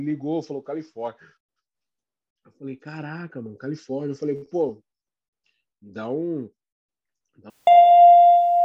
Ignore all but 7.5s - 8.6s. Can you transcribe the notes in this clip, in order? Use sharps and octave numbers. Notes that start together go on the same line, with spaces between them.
F5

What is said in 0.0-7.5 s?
ligou, falou Califórnia. Eu falei, caraca, mano, Califórnia. Eu falei, pô, dá um, dá